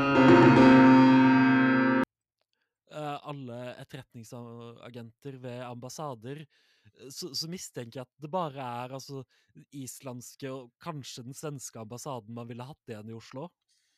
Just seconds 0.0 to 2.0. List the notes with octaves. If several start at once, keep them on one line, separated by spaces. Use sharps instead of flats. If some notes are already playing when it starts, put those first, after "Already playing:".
Already playing: C#3
C3
A#2
A#2
C3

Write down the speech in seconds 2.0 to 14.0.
eh, alle etterretningsagenter ved ambassader, eh, så, så mistenker jeg at det bare er altså islandske og kanskje den svenske ambassaden man ville hatt igjen i Oslo.